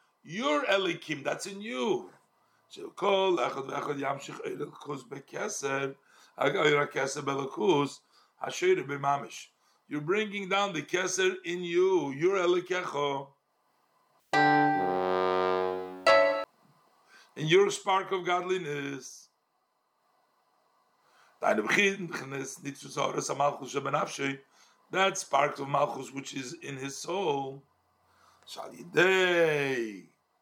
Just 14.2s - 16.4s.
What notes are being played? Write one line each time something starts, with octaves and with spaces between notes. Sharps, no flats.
D3 G4
F#2
D3 C#5 E5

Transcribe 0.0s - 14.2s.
your elikim. That's in you. She'u kol echad v'echad yamshich eirel kuz bekeser. You're bringing down the keser in you, your elikecho,